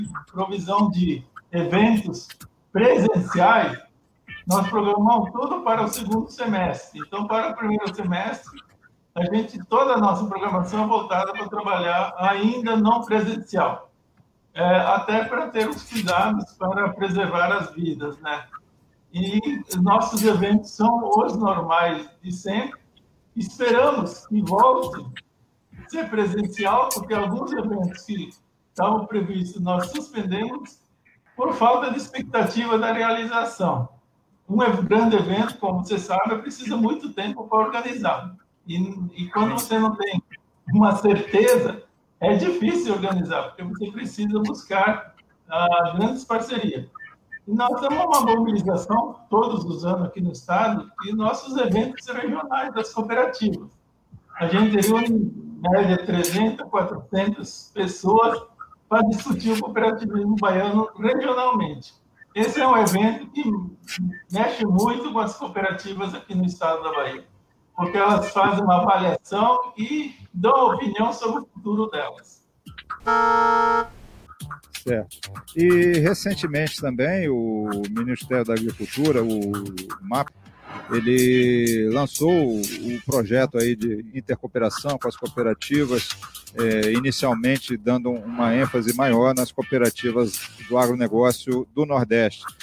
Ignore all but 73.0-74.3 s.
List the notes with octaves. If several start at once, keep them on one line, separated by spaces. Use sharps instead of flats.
A#3 A4 A#4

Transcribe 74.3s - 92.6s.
Certo. E recentemente também o Ministério da Agricultura, o MAP, ele lançou o projeto aí de intercooperação com as cooperativas, é, inicialmente dando uma ênfase maior nas cooperativas do agronegócio do Nordeste.